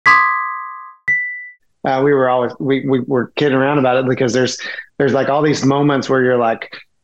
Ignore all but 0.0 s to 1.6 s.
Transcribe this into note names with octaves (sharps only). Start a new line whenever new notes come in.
C6 D6 D#6 G#6 B6
B6